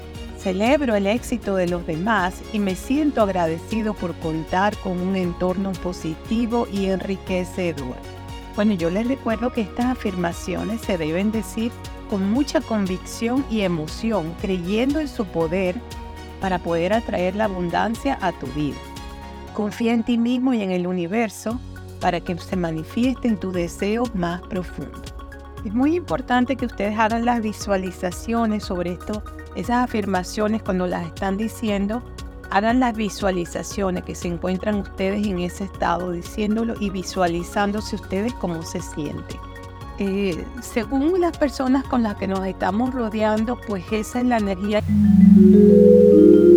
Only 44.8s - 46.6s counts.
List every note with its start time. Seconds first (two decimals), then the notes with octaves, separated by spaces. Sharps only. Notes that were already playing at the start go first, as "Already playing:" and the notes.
Already playing: F#2 D#3
44.88 G#3
45.04 F#3
45.21 G#3
45.36 F#4
45.53 G#4
45.69 B4
45.85 B4
46.01 G#4
46.12 D#4
46.18 F4
46.34 F4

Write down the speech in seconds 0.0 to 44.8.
Celebro el éxito de los demás y me siento agradecido por contar con un entorno positivo y enriquecedor. Bueno, yo les recuerdo que estas afirmaciones se deben decir con mucha convicción y emoción, creyendo en su poder para poder atraer la abundancia a tu vida. Confía en ti mismo y en el universo para que se manifiesten tus deseos más profundos. Es muy importante que ustedes hagan las visualizaciones sobre esto esas afirmaciones cuando las están diciendo, hagan las visualizaciones que se encuentran ustedes en ese estado diciéndolo y visualizándose ustedes cómo se sienten. Eh, según las personas con las que nos estamos rodeando, pues esa es la energía